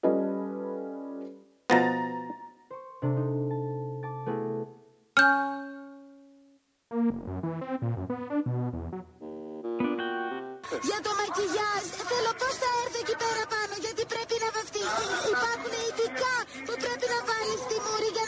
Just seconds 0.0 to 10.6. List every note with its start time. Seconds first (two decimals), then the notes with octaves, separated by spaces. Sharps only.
0.03 G3 C#4 F4 A4 B4 D#5
1.70 B2 F3 B3 A#5 A6 A#6
2.70 C5 C#6
3.02 C3 D4 A4
3.17 D#4
3.51 A5
4.03 A5 D6 A6
4.26 A3 B3 E4 F#4 G#4
5.17 C#4 F6 G6
6.91 A#3
7.10 F1
7.27 F#2
7.43 E3
7.61 C4
7.82 A#2
7.97 F#2
8.10 B3
8.30 D4
8.46 B2
8.73 E2
8.92 F#3
9.21 D#2
9.63 A#2
9.80 B3 D4
9.99 F#4 G5
10.31 C3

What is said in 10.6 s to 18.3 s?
σας. Για το μακιγιάζ, θέλω πώς θα έρθω εκεί πέρα πάνω, γιατί πρέπει να βαφτεί. Υπάρχουν ειδικά που πρέπει να βάλεις στη μούρη για